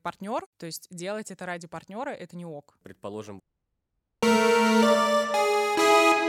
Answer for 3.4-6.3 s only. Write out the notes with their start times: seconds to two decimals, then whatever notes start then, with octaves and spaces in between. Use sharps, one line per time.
4.23 A3 A#4
4.83 D5
5.34 G#4
5.77 E4 G#4 D#6